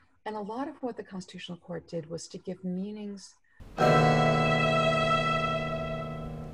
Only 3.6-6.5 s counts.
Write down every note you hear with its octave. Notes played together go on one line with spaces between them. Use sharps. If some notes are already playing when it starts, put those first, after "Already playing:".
D#2 B2 D3 E5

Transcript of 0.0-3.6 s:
and a lot of what the Constitutional Court did was to give meanings